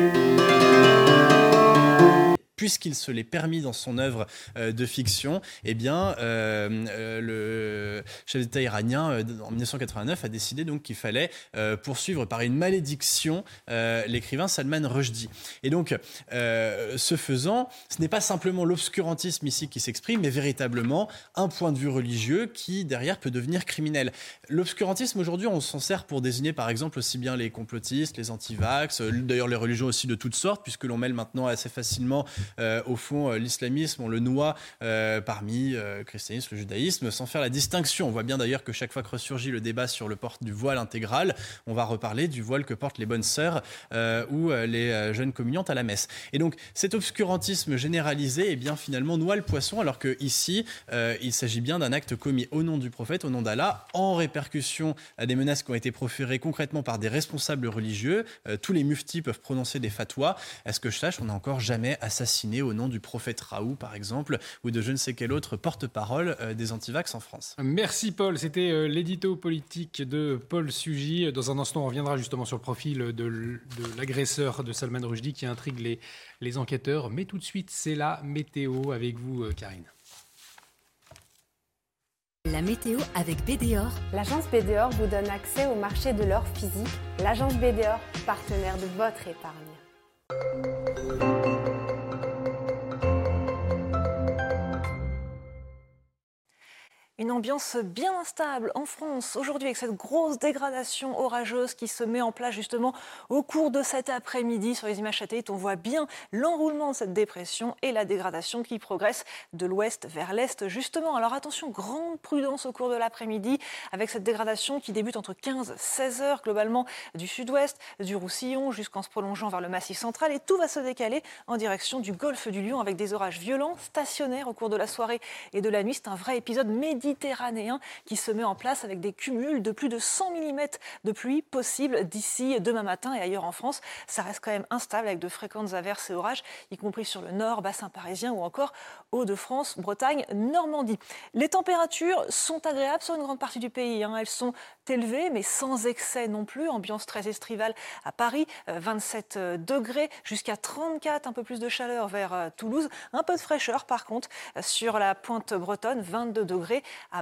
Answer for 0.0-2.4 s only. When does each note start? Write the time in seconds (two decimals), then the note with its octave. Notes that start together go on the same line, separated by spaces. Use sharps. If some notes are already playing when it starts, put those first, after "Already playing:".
Already playing: F3 D#5
0.14 C3
0.38 C3 D5
0.49 F5
0.60 C3 D#5
0.72 C5
0.83 A3 D5
1.07 D3 D5
1.30 A3 D#5
1.52 A3
1.75 D3
1.99 F3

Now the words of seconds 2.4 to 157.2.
puisqu'il se l'est permis dans son œuvre de fiction, eh bien, le chef d'État iranien, en 1989, a décidé donc qu'il fallait poursuivre par une malédiction l'écrivain Salman Rushdie. Et donc, ce faisant, ce n'est pas simplement l'obscurantisme ici qui s'exprime, mais véritablement un point de vue religieux qui, derrière, peut devenir criminel. L'obscurantisme, aujourd'hui, on s'en sert pour désigner, par exemple, aussi bien les complotistes, les antivax, d'ailleurs les religions aussi de toutes sortes, puisque l'on mêle maintenant assez facilement, au fond, l'islamisme, on le noie parmi christianisme, le judaïsme, sans faire la distinction. On voit bien d'ailleurs que chaque fois que ressurgit le débat sur le port du voile intégral, on va reparler du voile que portent les bonnes sœurs euh, ou euh, les euh, jeunes communiantes à la messe. Et donc cet obscurantisme généralisé, eh bien finalement noie le poisson, alors que ici il s'agit bien d'un acte commis au nom du prophète, au nom d'Allah, en répercussion à des menaces qui ont été proférées concrètement par des responsables religieux. tous les muftis peuvent prononcer des fatwas. Est-ce que je sache, on n'a encore jamais assassiné au nom du prophète Raoult, par exemple, ou de je ne sais quel autre porte-parole des antivax en France. Merci Paul, c'était l'édito politique de Paul Sugy. Dans un instant, on reviendra justement sur le profil de, l'agresseur de Salman Rushdie qui intrigue les, les enquêteurs. Mais tout de suite, c'est la météo avec vous, euh, Karine. La météo avec BDOR. L'agence BDOR vous donne accès au marché de l'or physique. L'agence BDOR, partenaire de votre épargne. Une ambiance bien instable en France aujourd'hui avec cette grosse dégradation orageuse qui se met en place justement au cours de cet après-midi. Sur les images satellites, on voit bien l'enroulement de cette dépression et la dégradation qui progresse de l'ouest vers l'est justement. Alors attention, grande prudence au cours de l'après-midi avec cette dégradation qui débute entre 15 et 16 heures globalement du sud-ouest, du Roussillon jusqu'en se prolongeant vers le Massif central et tout va se décaler en direction du golfe du Lion avec des orages violents stationnaires au cours de la soirée et de la nuit. C'est un vrai épisode médical méditerranéen qui se met en place avec des cumuls de plus de 100 mm de pluie possible d'ici demain matin et ailleurs en France. Ça reste quand même instable avec de fréquentes averses et orages, y compris sur le nord, bassin parisien ou encore Hauts-de-France, Bretagne, Normandie. Les températures sont agréables sur une grande partie du pays. Hein. Elles sont élevées, mais sans excès non plus. Ambiance très estivale à Paris, 27 euh, degrés jusqu'à 34, un peu plus de chaleur vers euh, Toulouse. Un peu de fraîcheur par contre sur la pointe bretonne, 22 degrés à